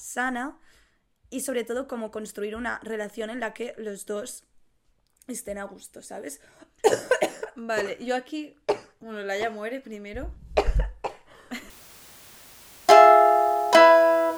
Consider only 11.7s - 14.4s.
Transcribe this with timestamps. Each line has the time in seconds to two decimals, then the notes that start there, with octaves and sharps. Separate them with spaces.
12.89 F4 G#4 E5
13.73 E4 B4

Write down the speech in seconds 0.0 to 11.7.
sana y sobre todo como construir una relación en la que los dos estén a gusto, ¿sabes? Vale, yo aquí. Bueno, Laia muere primero.